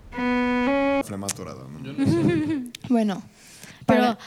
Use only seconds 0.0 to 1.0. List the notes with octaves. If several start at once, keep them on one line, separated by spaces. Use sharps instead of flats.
B3
C#4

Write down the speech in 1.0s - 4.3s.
flema atorada, ¿no? Bueno. Pero,